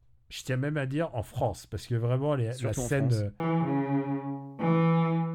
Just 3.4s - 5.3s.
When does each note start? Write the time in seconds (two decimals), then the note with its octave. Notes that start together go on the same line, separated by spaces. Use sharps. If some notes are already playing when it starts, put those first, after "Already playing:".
Already playing: E3
3.65 C#3
4.60 E3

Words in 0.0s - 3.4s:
Je tiens même à dire en France, parce que vraiment, les- la, scène,